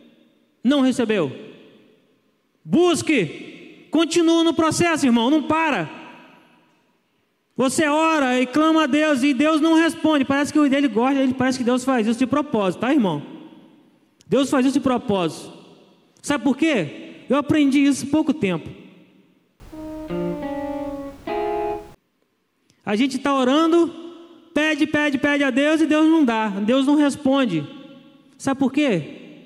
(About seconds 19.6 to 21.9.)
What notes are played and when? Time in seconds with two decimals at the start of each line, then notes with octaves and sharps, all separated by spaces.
19.73 D#4
20.10 F3 D4
20.42 C#4
21.27 E4 F4 G#4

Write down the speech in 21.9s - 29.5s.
A gente está orando, pede, pede, pede a Deus e Deus não dá, Deus não responde. Sabe por quê?